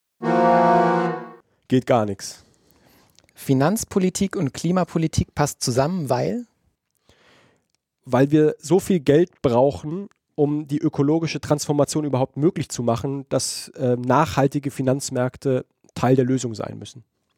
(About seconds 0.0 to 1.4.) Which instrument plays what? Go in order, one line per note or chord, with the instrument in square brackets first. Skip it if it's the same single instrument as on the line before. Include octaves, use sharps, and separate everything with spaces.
[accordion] E3 F3 A#3 F#4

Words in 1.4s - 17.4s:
Geht gar nichts. Finanzpolitik und Klimapolitik passt zusammen, weil? Weil wir so viel Geld brauchen, um die ökologische Transformation überhaupt möglich zu machen, dass äh, nachhaltige Finanzmärkte Teil der Lösung sein müssen.